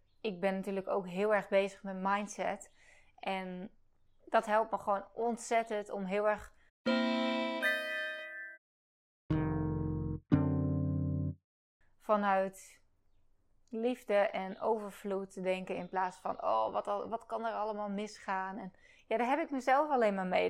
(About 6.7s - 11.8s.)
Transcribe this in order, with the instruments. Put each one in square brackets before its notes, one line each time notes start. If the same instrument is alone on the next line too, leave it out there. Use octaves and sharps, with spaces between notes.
[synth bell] A#3 C5 [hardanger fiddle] C4 E4
[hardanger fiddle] D#5 [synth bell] G6 A6 B6
[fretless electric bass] F1 B1 D#3
F#2 D3 C4 D4